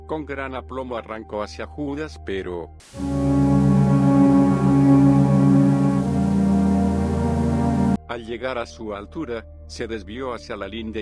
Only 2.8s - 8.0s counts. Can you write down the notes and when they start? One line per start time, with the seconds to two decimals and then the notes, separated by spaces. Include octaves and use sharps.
2.94 D2 C#3 G3 C#4
6.08 E2 C#3 G3 A#3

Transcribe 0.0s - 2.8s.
Con gran aplomo arrancó hacia Judas, pero,